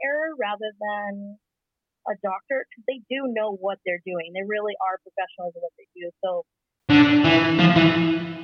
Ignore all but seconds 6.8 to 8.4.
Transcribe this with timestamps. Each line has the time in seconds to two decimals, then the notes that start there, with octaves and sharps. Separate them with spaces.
6.90 D3
7.25 E3
7.59 F3
7.76 E3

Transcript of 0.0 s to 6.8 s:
error rather than a doctor because they do know what they're doing. They really are professionals in what they do. So